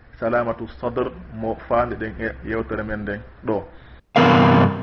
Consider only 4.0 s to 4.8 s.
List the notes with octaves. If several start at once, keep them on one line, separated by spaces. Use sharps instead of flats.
G2 C3 E3 B3 A#4 F5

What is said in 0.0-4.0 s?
salamatu sadre mo fande ɗen e yewtere men nden ɗo.